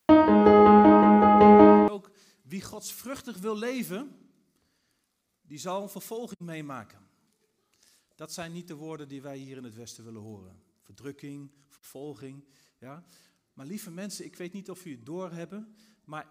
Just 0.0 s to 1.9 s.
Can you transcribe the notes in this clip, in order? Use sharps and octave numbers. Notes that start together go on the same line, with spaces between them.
D#4
G#3
G#4
G#3
D#4
G#3
G#4
G#3
D#4